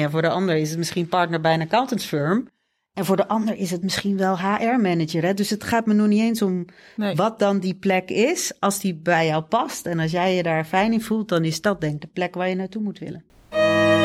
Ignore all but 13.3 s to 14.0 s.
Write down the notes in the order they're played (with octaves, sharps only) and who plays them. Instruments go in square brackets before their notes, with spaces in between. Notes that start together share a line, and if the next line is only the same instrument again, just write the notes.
[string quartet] G#2 E3 D#5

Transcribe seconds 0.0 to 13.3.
En voor de ander is het misschien partner bij een accountantsfirm. En voor de ander is het misschien wel HR-manager. Dus het gaat me nog niet eens om Nee. wat dan die plek is. Als die bij jou past en als jij je daar fijn in voelt, dan is dat denk ik de plek waar je naartoe moet willen.